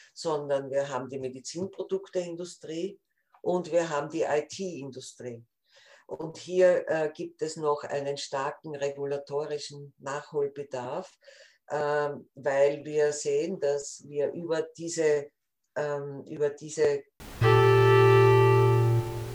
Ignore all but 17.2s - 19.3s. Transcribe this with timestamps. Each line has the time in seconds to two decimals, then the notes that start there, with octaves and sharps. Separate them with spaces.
17.41 A#2 G4 A4